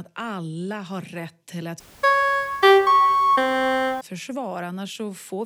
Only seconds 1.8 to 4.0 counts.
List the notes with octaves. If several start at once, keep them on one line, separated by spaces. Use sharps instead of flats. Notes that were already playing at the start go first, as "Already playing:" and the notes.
C#5
G4
C#6
C4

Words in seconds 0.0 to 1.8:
att alla har rätt till ett